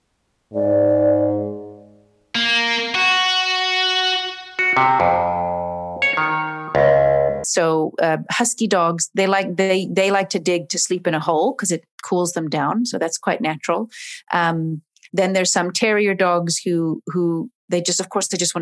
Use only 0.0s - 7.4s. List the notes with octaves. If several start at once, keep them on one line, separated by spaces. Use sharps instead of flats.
G#2 D5
A#3
F#4
F#4
C3
F2
C#5
D#3
C#2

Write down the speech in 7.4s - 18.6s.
So uh, husky dogs, they like they they like to dig to sleep in a hole because it cools them down. So that's quite natural. Um, then there's some terrier dogs who who they just of course they just want